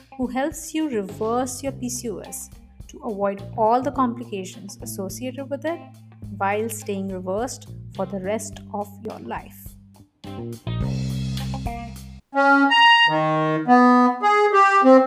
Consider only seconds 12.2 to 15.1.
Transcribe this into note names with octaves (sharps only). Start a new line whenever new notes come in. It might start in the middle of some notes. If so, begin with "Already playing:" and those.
C#4
A#5
D#3
B3
G#4
G4
C4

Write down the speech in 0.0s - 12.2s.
who helps you reverse your PCOS to avoid all the complications associated with it while staying reversed for the rest of your life.